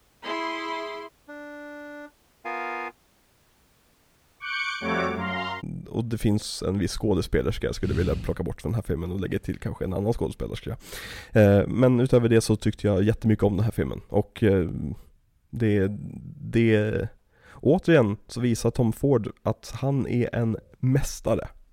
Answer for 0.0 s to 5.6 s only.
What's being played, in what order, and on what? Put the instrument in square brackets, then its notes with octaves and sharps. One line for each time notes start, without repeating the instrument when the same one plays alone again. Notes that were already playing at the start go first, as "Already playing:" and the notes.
[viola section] E4 G#4 C6
[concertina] D4
B3 F4 A#4 F5 G#5
[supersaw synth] C#6 D6 F#6 G6 C#7 D7
F2 G3 A3 F#4 C#5 D6
F#2 F5 A#5 C6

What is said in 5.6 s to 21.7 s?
och det finns en viss skådespelerska jag skulle vilja plocka bort från den här filmen och lägga till kanske en annan skådespelerska. Eh, men utöver det så tyckte jag jättemycket om den här filmen. Och eh, det, det, återigen så visar Tom Ford att han är en mästare.